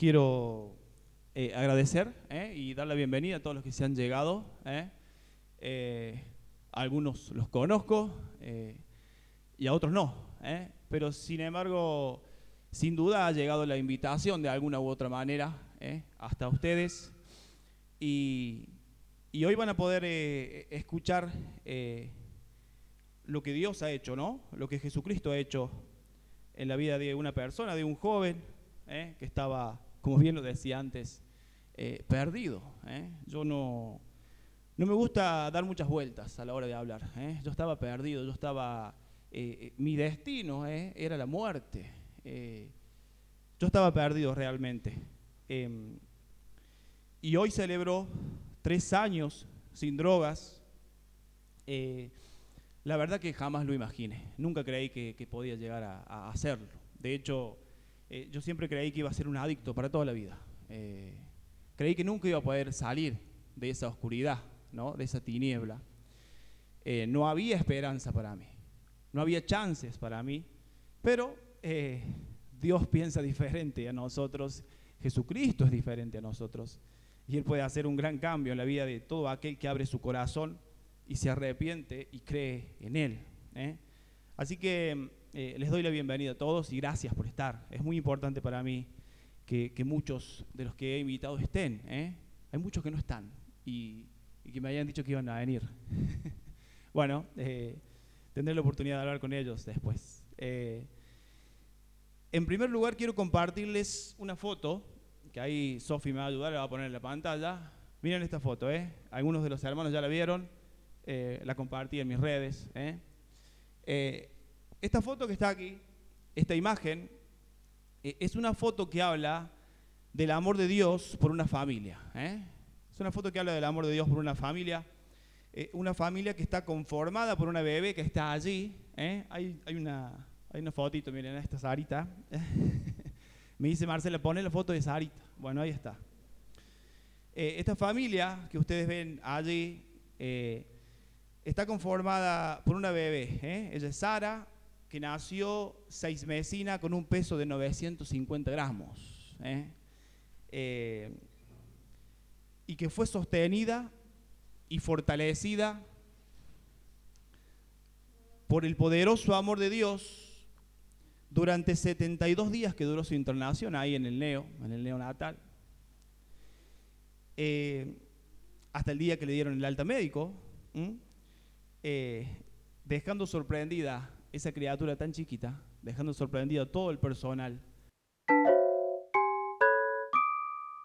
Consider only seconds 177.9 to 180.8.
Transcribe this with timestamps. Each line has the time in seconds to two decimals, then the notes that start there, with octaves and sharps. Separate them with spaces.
178.28 D4 B4 A5 B6
178.45 F#4 C5 C#5 E5 F5
179.14 G4 G#5 C6 C#7
179.61 A4 C#5 B5 F#6 G#6
180.13 D6 D#6 D7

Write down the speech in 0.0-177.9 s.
quiero eh, agradecer eh, y dar la bienvenida a todos los que se han llegado. Eh. algunos los conozco y a otros no, pero sin embargo, sin duda ha llegado la invitación de alguna u otra manera hasta ustedes y, y, hoy van a poder escuchar lo que Dios ha hecho, ¿no? Lo que Jesucristo ha hecho en la vida de una persona, de un joven que estaba como bien lo decía antes, eh, perdido. ¿eh? Yo no, no me gusta dar muchas vueltas a la hora de hablar. ¿eh? Yo estaba perdido, yo estaba... mi destino era la muerte. yo estaba perdido realmente. Em, y hoy celebro tres años sin drogas. la verdad que jamás lo imaginé. Nunca creí que, podía llegar a hacerlo. De hecho, eh, yo siempre creí que iba a ser un adicto para toda la vida. Eh, creí que nunca iba a poder salir de esa oscuridad, ¿no? de esa tiniebla. Eh, no había esperanza para mí, no había chances para mí, pero Dios piensa diferente a nosotros, Jesucristo es diferente a nosotros, y Él puede hacer un gran cambio en la vida de todo aquel que abre su corazón y se arrepiente y cree en Él. Así que eh, les doy la bienvenida a todos y gracias por estar. Es muy importante para mí que, muchos de los que he invitado estén. ¿eh? Hay muchos que no están y, que me hayan dicho que iban a venir. bueno, eh, tendré la oportunidad de hablar con ellos después. en primer lugar, quiero compartirles una foto que ahí Sofi me va a ayudar, le va a poner en la pantalla. Miren esta foto, ¿eh? Algunos de los hermanos ya la vieron, la compartí en mis redes. Esta foto que está aquí, esta imagen, eh, es una foto que habla del amor de Dios por una familia. ¿eh? Es una foto que habla del amor de Dios por una familia. Eh, una familia que está conformada por una bebé que está allí. Hay, una, hay una fotito, miren, esta Sarita. Me dice Marcela, pone la foto de Sarita. Bueno, ahí está. esta familia que ustedes ven allí está conformada por una bebé. Ella es Sara, que nació seis mesina con un peso de 950 gramos ¿eh? Eh, y que fue sostenida y fortalecida por el poderoso amor de Dios durante 72 días que duró su internación ahí en el neo, en el neonatal, eh, hasta el día que le dieron el alta médico, dejando sorprendida esa criatura tan chiquita, dejando sorprendido a todo el personal